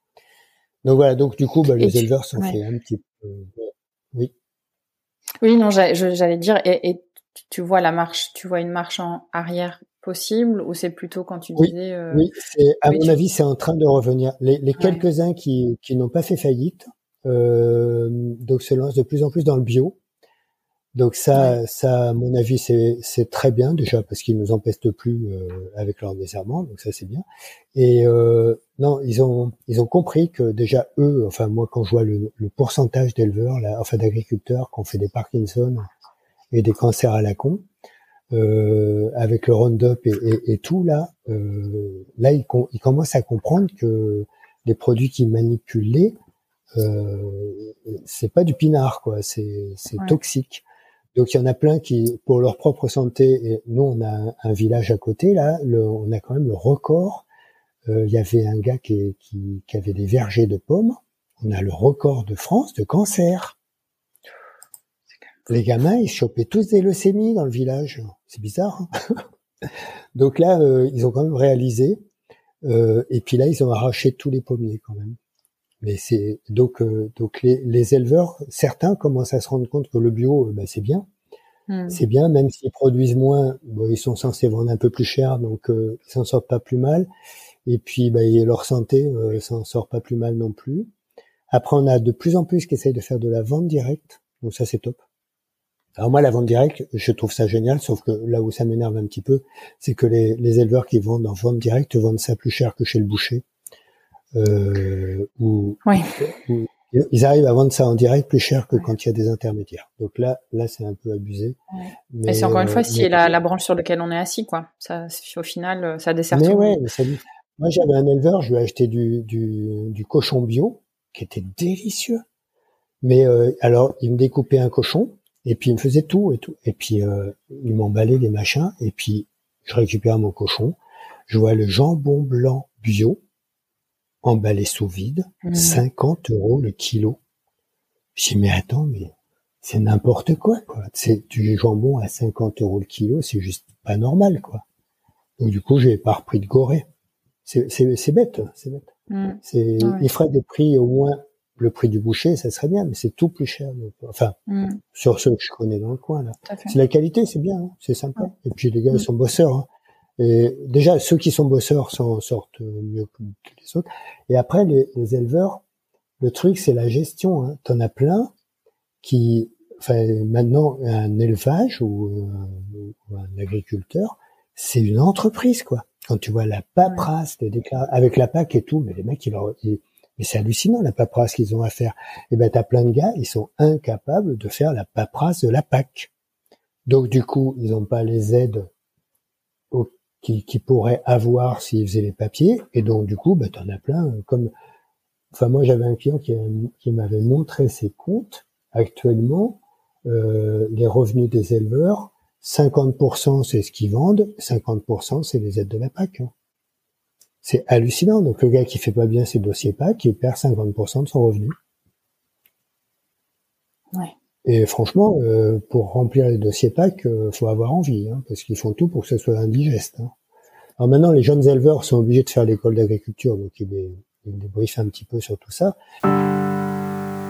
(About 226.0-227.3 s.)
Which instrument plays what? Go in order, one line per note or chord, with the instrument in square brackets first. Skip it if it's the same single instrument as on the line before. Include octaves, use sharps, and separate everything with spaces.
[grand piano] G2 D3 G3 E6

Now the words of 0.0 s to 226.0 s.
Donc voilà, donc du coup, bah, les éleveurs sont fait un petit peu. Oui. Oui, non, j'allais dire, et, tu vois la marche, tu vois une marche en arrière possible, ou c'est plutôt quand tu disais. Euh... Oui, à mon avis, c'est en train de revenir. Les, les quelques-uns qui, qui n'ont pas fait faillite, euh, donc se lancent de plus en plus dans le bio. Donc ça, ça, à mon avis, c'est très bien déjà parce qu'ils nous empestent plus euh, avec leur désherbement, donc ça c'est bien. Et euh, non, ils ont ils ont compris que déjà eux, enfin moi quand je vois le, le pourcentage d'éleveurs, enfin d'agriculteurs qui ont fait des Parkinson et des cancers à la con, euh, avec le Roundup et, et, et tout là, euh, là ils, ils, commencent à comprendre que les produits qui manipulent euh, c'est pas du pinard quoi, c'est c'est toxique. Donc il y en a plein qui, pour leur propre santé, et nous on a un, village à côté là, le, on a quand même le record. Euh, il y avait un gars qui, qui, qui, avait des vergers de pommes. On a le record de France de cancer. Les gamins, ils chopaient tous des leucémies dans le village. C'est bizarre. Hein Donc là, euh, ils ont quand même réalisé Euh, et puis là, ils ont arraché tous les pommiers quand même. Mais c'est donc euh, donc les, les, éleveurs, certains commencent à se rendre compte que le bio, bah, c'est bien. Hmm. C'est bien, même s'ils produisent moins, bon, ils sont censés vendre un peu plus cher, donc euh, ils s'en sortent pas plus mal. Et puis, bah, leur santé euh, s'en sort pas plus mal non plus. Après, on a de plus en plus qui essayent de faire de la vente directe, donc ça c'est top. Alors moi, la vente directe, je trouve ça génial, sauf que là où ça m'énerve un petit peu, c'est que les, les, éleveurs qui vendent en vente directe vendent ça plus cher que chez le boucher. Euh, ou, ils arrivent à vendre ça en direct plus cher que quand il y a des intermédiaires. Donc là, là, c'est un peu abusé. Mais, c'est encore une fois, si la, la, branche sur laquelle on est assis, quoi. Ça, au final, ça dessert mais Ouais, mais ça Moi, j'avais un éleveur, je lui ai acheté du, du, du cochon bio, qui était délicieux. Mais euh, alors, il me découpait un cochon, et puis il me faisait tout et tout. Et puis euh, il m'emballait les machins. Et puis je récupère mon cochon. Je vois le jambon blanc bio emballé sous vide, 50 mmh. euros le kilo. Je dis mais attends, mais c'est n'importe quoi quoi. C'est du jambon à 50 euros le kilo, c'est juste pas normal quoi. Donc du coup j'ai pas repris de gorée. C'est c'est bête, c'est bête. Mmh. C'est il ferait des prix au moins le prix du boucher, ça serait bien, mais c'est tout plus cher. enfin, mm. sur ceux que je connais dans le coin là. C'est la qualité, c'est bien, hein, c'est sympa. Et puis les gars, ils mm. sont bosseurs. Hein. Et déjà, ceux qui sont bosseurs s'en sortent mieux que les autres. Et après, les, les éleveurs, le truc, c'est la gestion. Hein. T'en as plein qui, enfin, maintenant, un élevage ou, euh, ou un agriculteur, c'est une entreprise, quoi. Quand tu vois la paperasse, les avec la PAC et tout, mais les mecs, ils, leur, ils mais c'est hallucinant la paperasse qu'ils ont à faire. Et eh ben t'as plein de gars, ils sont incapables de faire la paperasse de la PAC. Donc du coup, ils n'ont pas les aides qu'ils pourraient avoir s'ils faisaient les papiers. Et donc du coup, ben, t'en as plein. Comme, enfin moi j'avais un client qui, qui m'avait montré ses comptes. Actuellement, euh, les revenus des éleveurs, 50% c'est ce qu'ils vendent, 50% c'est les aides de la PAC. C'est hallucinant. Donc le gars qui fait pas bien ses dossiers PAC, il perd 50% de son revenu. Ouais. Et franchement, euh, pour remplir les dossiers PAC, euh, faut avoir envie, hein, parce qu'ils font tout pour que ce soit indigeste. Hein. Alors maintenant, les jeunes éleveurs sont obligés de faire l'école d'agriculture, donc ils les, ils un petit peu sur tout ça.